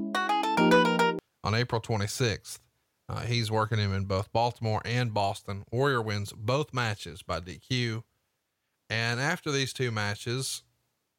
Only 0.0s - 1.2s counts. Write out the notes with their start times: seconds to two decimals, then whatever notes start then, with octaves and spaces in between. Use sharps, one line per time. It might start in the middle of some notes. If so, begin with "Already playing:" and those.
Already playing: G#3 C#4 E4
0.15 F#4
0.29 G#4
0.43 A4
0.57 F3 A#3 D#4 G4 A#4
0.71 B4
0.85 A#4
0.99 A#4